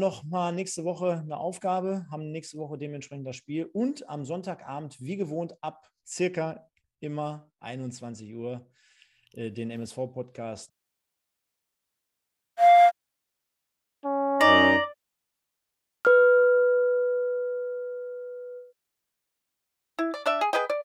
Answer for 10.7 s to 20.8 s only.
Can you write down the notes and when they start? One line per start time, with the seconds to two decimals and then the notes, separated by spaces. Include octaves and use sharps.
12.59 F5
14.05 C#4
14.41 F#2 D#4 D5 D#5 A#5
16.05 B4 F6
19.99 E4
20.14 D5
20.26 D4 D5 E5
20.41 G#4
20.53 G#4 B4 D#5 G5
20.70 D5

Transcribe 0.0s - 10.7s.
noch mal nächste Woche eine Aufgabe, haben nächste Woche dementsprechend das Spiel und am Sonntagabend, wie gewohnt, ab circa immer 21 Uhr äh, den MSV-Podcast